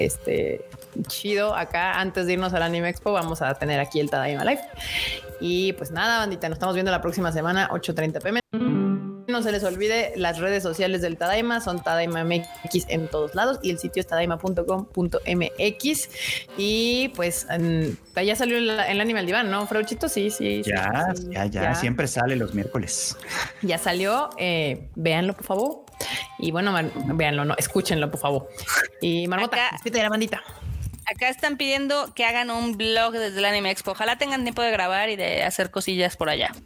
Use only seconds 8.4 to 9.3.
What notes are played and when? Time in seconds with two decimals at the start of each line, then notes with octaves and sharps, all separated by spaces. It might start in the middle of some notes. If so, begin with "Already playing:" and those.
8.53 A3
8.60 B3
8.67 D3
8.74 G3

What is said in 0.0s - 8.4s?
Este chido acá. Antes de irnos al Anime Expo vamos a tener aquí el Tadaima Live. Y pues nada, bandita, nos estamos viendo la próxima semana, 8.30 pm.